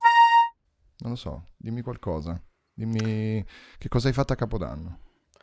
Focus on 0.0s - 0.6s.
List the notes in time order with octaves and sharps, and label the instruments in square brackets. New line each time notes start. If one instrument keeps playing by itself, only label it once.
[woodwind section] A#5